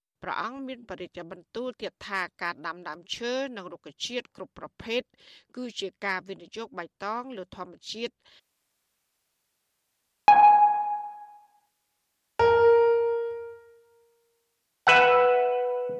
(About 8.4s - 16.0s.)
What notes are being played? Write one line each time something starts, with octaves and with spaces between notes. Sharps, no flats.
G#5
A#4
B4 E5 F#5